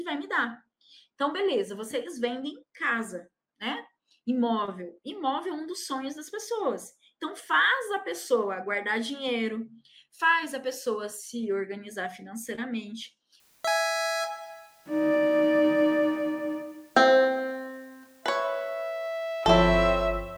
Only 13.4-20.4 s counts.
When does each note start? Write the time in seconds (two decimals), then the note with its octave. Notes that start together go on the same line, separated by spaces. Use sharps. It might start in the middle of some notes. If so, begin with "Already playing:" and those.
13.64 E5 G#5
14.90 D#4 D5
16.96 C4
18.26 B4 C#5 E5
19.46 G1 F3 C4 E4 A4 C#5 E5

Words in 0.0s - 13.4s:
vai me dar. Então, beleza, vocês vendem casa, né? Imóvel. Imóvel é um dos sonhos das pessoas. Então, faz a pessoa guardar dinheiro, faz a pessoa se organizar financeiramente.